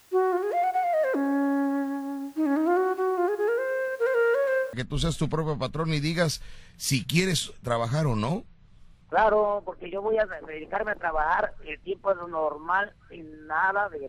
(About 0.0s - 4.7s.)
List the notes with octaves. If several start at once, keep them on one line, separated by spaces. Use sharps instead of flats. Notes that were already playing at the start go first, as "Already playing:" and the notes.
F#4
F4
F#4
G#4
F5
F#5
F#5
F5
D#5
C5
C#4
D#4
C#4
D#4
F4
F#4
F#4
F4
G#4
G#4
A#4
C5
A#4
C5
A#4
C#5
C5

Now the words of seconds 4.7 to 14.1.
que tú seas tu propio patrón y digas si quieres trabajar o no. Claro, porque yo voy a dedicarme a trabajar el tiempo es normal sin nada de